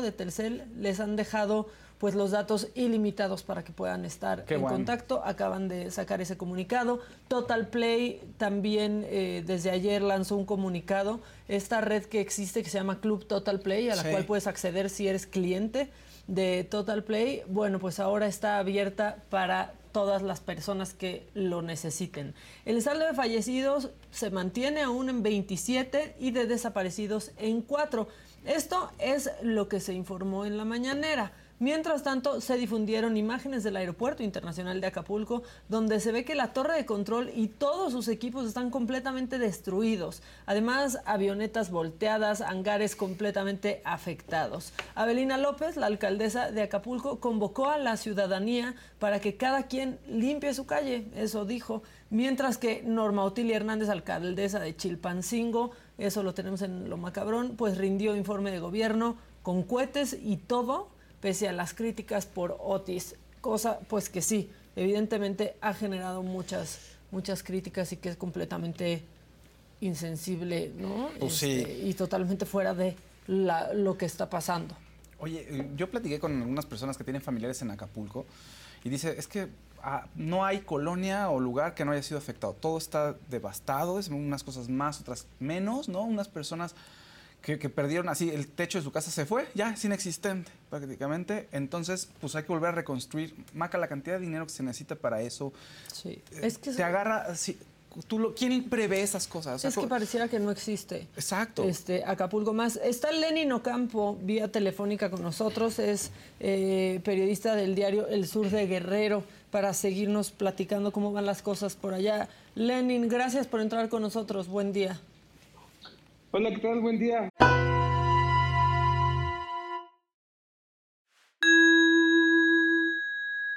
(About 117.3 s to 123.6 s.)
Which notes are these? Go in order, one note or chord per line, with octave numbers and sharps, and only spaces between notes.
E2 C3 C4 F4 B4 B5
E4 G#6